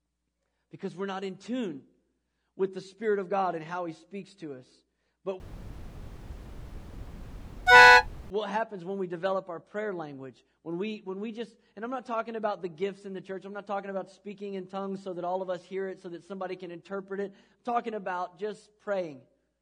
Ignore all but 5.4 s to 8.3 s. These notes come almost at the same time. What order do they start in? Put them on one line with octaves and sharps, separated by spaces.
F#5 B4 A5 G#5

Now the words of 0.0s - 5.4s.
Because we're not in tune with the Spirit of God and how He speaks to us. But